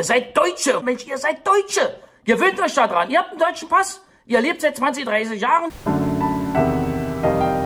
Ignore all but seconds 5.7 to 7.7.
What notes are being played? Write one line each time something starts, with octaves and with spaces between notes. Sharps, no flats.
F#2 D3 F#3 A3
A5 B5
E2 C3 D#3 E5 F#5
F2 C3 D#3 G3 D#5 F5
F5 G5